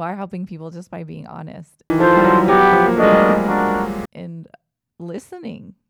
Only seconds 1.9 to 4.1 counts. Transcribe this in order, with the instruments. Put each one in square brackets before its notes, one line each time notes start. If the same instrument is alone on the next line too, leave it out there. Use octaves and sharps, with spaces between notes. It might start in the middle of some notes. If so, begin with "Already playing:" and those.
Already playing: [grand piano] D#3 E3
[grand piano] F3 [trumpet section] F4 A4 C5
[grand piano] G3
F#3
[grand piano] F#3 [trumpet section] B3 E4 G4
[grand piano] F3
A#3
[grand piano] A3 [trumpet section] D4 F#4 A#4 D#5
[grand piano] G#3
G3
G#3
[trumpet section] D4 F#4 A#4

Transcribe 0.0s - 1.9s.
are helping people just by being honest